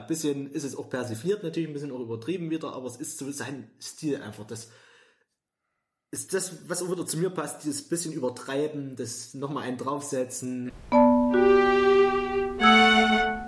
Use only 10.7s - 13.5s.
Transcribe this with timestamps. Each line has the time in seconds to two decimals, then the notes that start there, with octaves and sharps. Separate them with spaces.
10.92 B3 D5 A5
11.34 F#4 G4
12.61 A3 F#5 D#6 E6 G#6